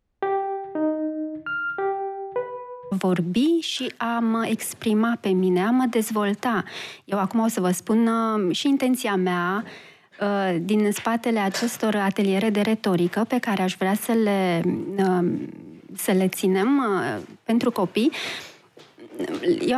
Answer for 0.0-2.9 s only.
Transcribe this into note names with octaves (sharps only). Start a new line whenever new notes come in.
G4
D#4
F6
G4
B4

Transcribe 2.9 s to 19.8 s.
vorbi și a mă exprima pe mine, a mă dezvolta. Eu acum o să vă spun uh, și intenția mea uh, din spatele acestor ateliere de retorică pe care aș vrea să le, uh, să le ținem pentru copii eu